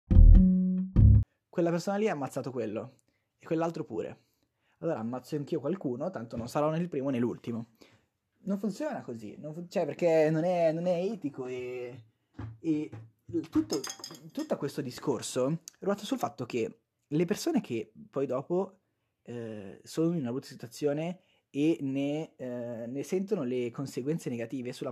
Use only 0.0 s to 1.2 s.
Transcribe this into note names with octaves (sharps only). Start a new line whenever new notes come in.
D#1 F2
F#3
G#1 C#2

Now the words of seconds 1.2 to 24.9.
quella persona lì ha ammazzato quello e quell'altro pure allora ammazzo anch'io qualcuno, tanto non sarò né il primo né l'ultimo. Non funziona così, non fun- cioè perché non è, non è etico e, e tutto, tutto, questo discorso ruota sul fatto che le persone che poi dopo eh, sono in una brutta situazione e ne, eh, ne sentono le conseguenze negative sulla